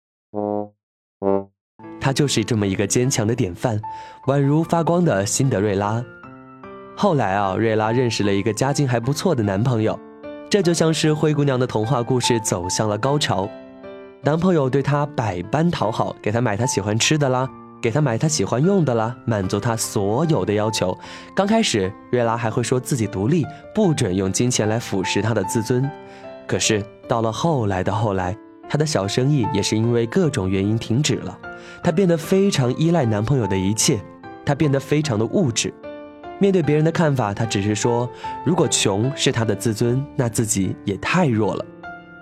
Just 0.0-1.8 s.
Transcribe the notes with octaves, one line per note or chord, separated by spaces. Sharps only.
G#2
G2